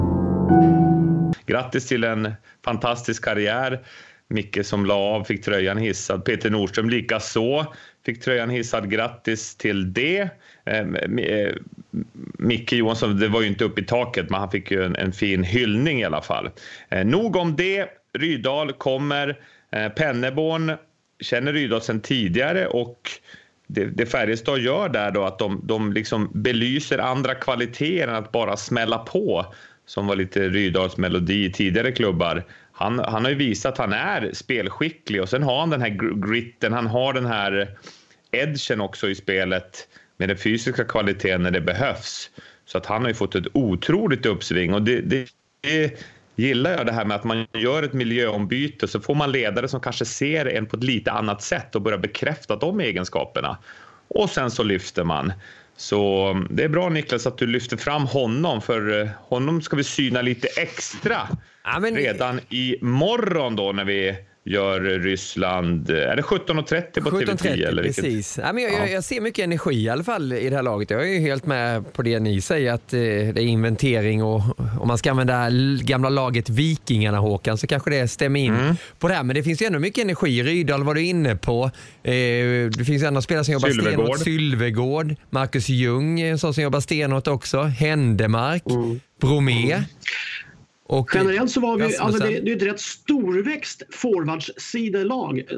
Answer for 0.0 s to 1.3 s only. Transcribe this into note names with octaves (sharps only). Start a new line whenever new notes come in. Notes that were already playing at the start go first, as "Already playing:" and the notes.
Already playing: F#1 F2 C3
E3 F#5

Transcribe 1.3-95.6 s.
Grattis till en fantastisk karriär. Micke som la av fick tröjan hissad. Peter Nordström lika så fick tröjan hissad. Grattis till det. Eh, eh, Micke Johansson, det var ju inte upp i taket, men han fick ju en, en fin hyllning i alla fall. Eh, nog om det. Rydal kommer. Penneborn känner Rydal sedan tidigare och det, det Färjestad gör där då att de, de liksom belyser andra kvaliteter än att bara smälla på som var lite Rydals melodi i tidigare klubbar. Han, han har ju visat att han är spelskicklig och sen har han den här gritten, han har den här edgen också i spelet med den fysiska kvaliteten när det behövs. Så att han har ju fått ett otroligt uppsving och det, det, det gillar jag det här med att man gör ett miljöombyte så får man ledare som kanske ser en på ett lite annat sätt och börjar bekräfta de egenskaperna. Och sen så lyfter man. Så mm, det är bra Niklas att du lyfter fram honom för eh, honom ska vi syna lite extra ja, men... redan imorgon då när vi gör Ryssland... Är det 17.30 på 17 TV10? Eller precis. Ja, men jag, ja. jag, ser mycket energi i alla fall i det här laget. Jag är helt med på det ni säger att eh, det är inventering och om man ska använda gamla laget Vikingarna Håkan så kanske det stämmer in mm. på det här. Men det finns ju ändå mycket energi. Rydal var du inne på. Eh, det finns andra spelare som jobbar stenhårt. Sylvegård. Marcus Ljung, en sån som jobbar stenhårt också. Händemark. Mm. Bromé. Mm. Och Generellt så var vi, alltså det, det är ett rätt storväxt forwardsidelag.